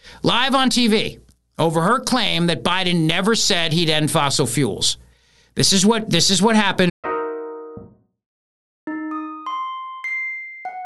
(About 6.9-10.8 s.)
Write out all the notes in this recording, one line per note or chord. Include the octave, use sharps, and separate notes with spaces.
D#4 F#4 A#4 C5 D#5 E5
D#4
D#6
C6
C7
F#5